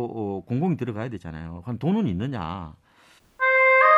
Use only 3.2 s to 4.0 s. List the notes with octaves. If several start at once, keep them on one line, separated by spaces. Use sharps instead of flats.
C5
D#5